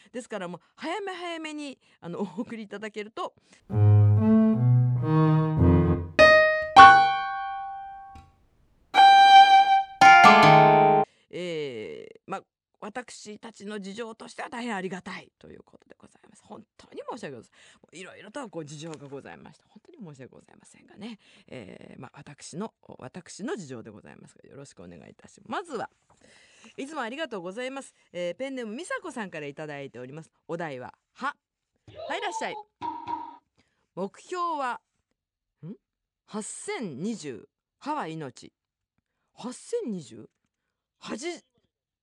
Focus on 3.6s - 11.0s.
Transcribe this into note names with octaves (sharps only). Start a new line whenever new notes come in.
G#2
A3
B2
D#3
F2 D#3
D#5
G5 C#6 F#6
G5
F4 A#4 G5
G#3 A3 F#5 D6
D#3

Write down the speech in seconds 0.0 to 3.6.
ですからもう、早め早めに、あの、お送りいただけると、